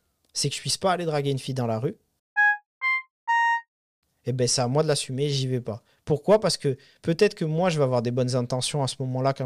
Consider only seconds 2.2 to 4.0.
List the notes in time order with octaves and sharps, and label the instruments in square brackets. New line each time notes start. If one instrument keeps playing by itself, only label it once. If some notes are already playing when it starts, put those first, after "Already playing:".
[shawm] G#5
C6
A#5